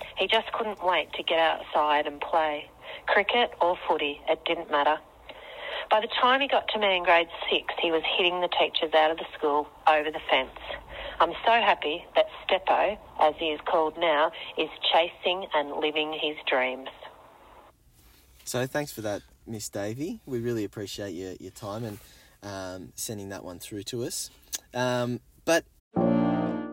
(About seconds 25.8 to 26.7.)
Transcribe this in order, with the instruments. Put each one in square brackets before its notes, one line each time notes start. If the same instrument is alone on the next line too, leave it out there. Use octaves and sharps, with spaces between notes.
[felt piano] A#1 C#5 [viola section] A#3 D4 D#4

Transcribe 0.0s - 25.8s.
He just couldn't wait to get outside and play. Cricket or footy, it didn't matter. By the time he got to me in grade six, he was hitting the teachers out of the school over the fence. I'm so happy that Steppo, as he is called now, is chasing and living his dreams. So thanks for that, Miss Davey. We really appreciate your, your time and um, sending that one through to us. Um, but,